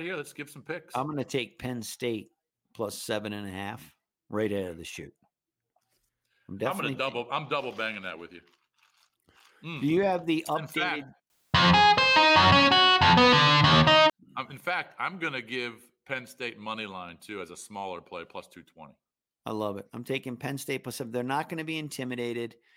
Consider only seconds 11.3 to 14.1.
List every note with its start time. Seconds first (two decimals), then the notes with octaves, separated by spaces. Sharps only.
11.54 F2
11.74 G#4
11.98 C5
12.16 D#4
12.36 F#2
12.52 C#4
12.72 F#4
13.01 F2
13.17 B3
13.32 D3
13.64 D#2
13.87 D#4